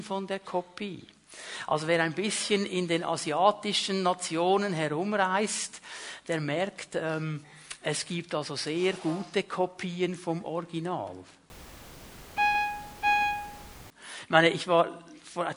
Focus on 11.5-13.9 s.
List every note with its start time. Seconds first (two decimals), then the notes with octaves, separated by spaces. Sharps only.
12.38 G#5
13.04 G#5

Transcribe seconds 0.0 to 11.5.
von der Kopie. Also wer ein bisschen in den asiatischen Nationen herumreist, der merkt, ähm, es gibt also sehr gute Kopien vom Original.